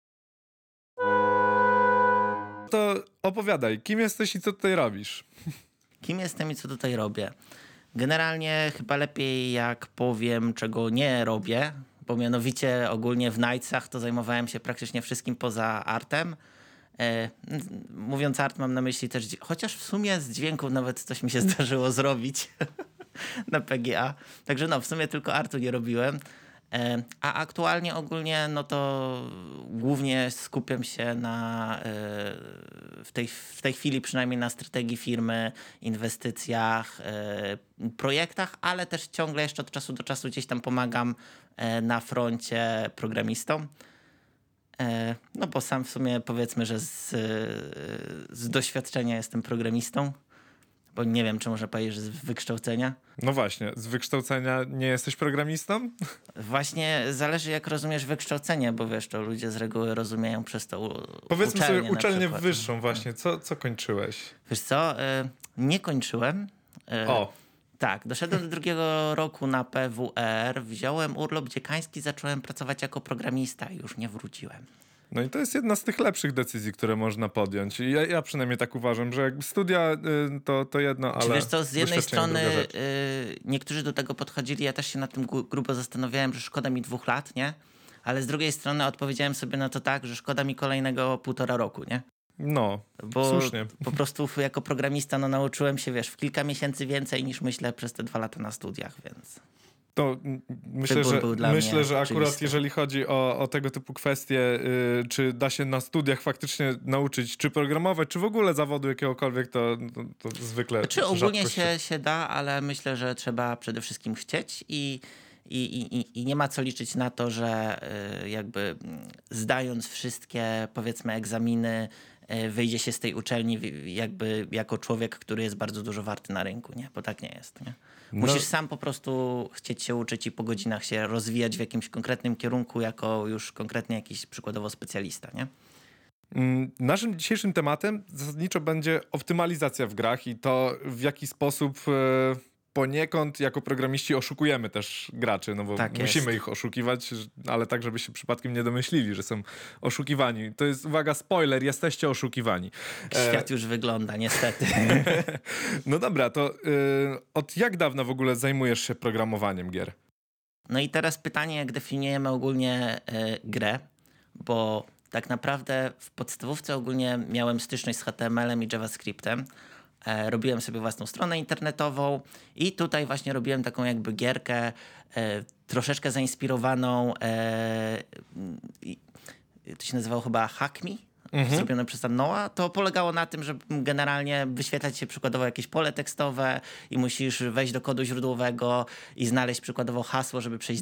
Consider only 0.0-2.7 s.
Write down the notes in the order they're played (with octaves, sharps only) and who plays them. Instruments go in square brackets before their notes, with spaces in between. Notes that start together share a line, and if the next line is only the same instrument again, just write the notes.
[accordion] G#2 [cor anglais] B4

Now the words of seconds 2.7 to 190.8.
to opowiadaj, kim jesteś i co tutaj robisz? Kim jestem i co tutaj robię? Generalnie chyba lepiej jak powiem, czego nie robię, bo mianowicie ogólnie w Nightsach to zajmowałem się praktycznie wszystkim poza artem. E, mówiąc art mam na myśli też, chociaż w sumie z dźwięków nawet coś mi się zdarzyło zrobić na PGA. Także no, w sumie tylko artu nie robiłem. E, A aktualnie ogólnie, no to głównie skupiam się na, e, w tej, w tej chwili przynajmniej na strategii firmy, inwestycjach, e, projektach, ale też ciągle jeszcze od czasu do czasu gdzieś tam pomagam na froncie programistom. No bo sam w sumie powiedzmy, że z, z doświadczenia jestem programistą, bo nie wiem, czy można powiedzieć, że z wykształcenia. No właśnie, z wykształcenia nie jesteś programistą? Właśnie zależy, jak rozumiesz wykształcenie, bo wiesz, to ludzie z reguły rozumieją przez to u- Powiedzmy uczelnię sobie na uczelnię wyższą właśnie, co, co kończyłeś? Wiesz co, y, nie kończyłem. Y, O. Tak, doszedłem do drugiego roku na PWR, wziąłem urlop dziekański, zacząłem pracować jako programista i już nie wróciłem. No i to jest jedna z tych lepszych decyzji, które można podjąć. I Ja, ja przynajmniej tak uważam, że jakby studia y, to, to jedno, ale Czy wiesz co, z jednej strony y, niektórzy do tego podchodzili, ja też się nad tym gru- grubo zastanawiałem, że szkoda mi dwóch lat, nie? Ale z drugiej strony odpowiedziałem sobie na to tak, że szkoda mi kolejnego półtora roku, nie? No, Bo słusznie. po prostu jako programista no, nauczyłem się, wiesz, w kilka miesięcy więcej niż myślę przez te dwa lata na studiach, więc... To mm, myślę, że, myślę, że akurat oczywisty. jeżeli chodzi o, o tego typu kwestie, y, czy da się na studiach faktycznie nauczyć, czy programować, czy w ogóle zawodu jakiegokolwiek, to, to, to zwykle Czy ogólnie się, się da, ale myślę, że trzeba przede wszystkim chcieć i, i, i, i- nie ma co liczyć na to, że y, jakby mm, zdając wszystkie powiedzmy egzaminy wyjdzie się z tej uczelni jakby jako człowiek, który jest bardzo dużo warty na rynku, nie? Bo tak nie jest, nie? Musisz sam po prostu chcieć się uczyć i po godzinach się rozwijać w jakimś konkretnym kierunku jako już konkretnie jakiś przykładowo specjalista, nie? Mm, Naszym dzisiejszym tematem zasadniczo będzie optymalizacja w grach i to w jaki sposób e, poniekąd jako programiści oszukujemy też graczy, no bo Tak musimy jest. ich oszukiwać, ale tak, żeby się przypadkiem nie domyślili, że są oszukiwani. To jest, uwaga, spoiler, jesteście oszukiwani. E, Świat już wygląda, niestety. No dobra, to e, od jak dawna w ogóle zajmujesz się programowaniem gier? No i teraz pytanie, jak definiujemy ogólnie e, grę, bo tak naprawdę w podstawówce ogólnie miałem styczność z HTML-em i JavaScriptem. E, robiłem sobie własną stronę internetową i tutaj właśnie robiłem taką jakby gierkę e, troszeczkę zainspirowaną e, to się nazywało chyba Hack Me, zrobione przez Noa, to polegało na tym, żeby generalnie wyświetlać się przykładowo jakieś pole tekstowe i musisz wejść do kodu źródłowego i znaleźć przykładowo hasło, żeby przejść